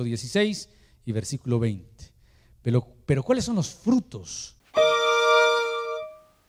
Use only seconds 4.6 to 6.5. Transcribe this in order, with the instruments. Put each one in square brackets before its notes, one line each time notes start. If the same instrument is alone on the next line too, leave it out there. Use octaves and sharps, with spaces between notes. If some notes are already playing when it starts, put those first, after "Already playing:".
[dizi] A#4 [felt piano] D#5 [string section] D6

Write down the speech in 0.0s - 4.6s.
16 y versículo 20. Pero, pero ¿cuáles son los frutos